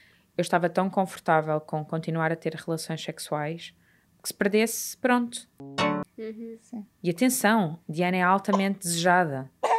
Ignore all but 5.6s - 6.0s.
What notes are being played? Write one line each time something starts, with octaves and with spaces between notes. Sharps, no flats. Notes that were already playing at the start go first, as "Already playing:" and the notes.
Already playing: C#3
D3 F#3 A3 F#5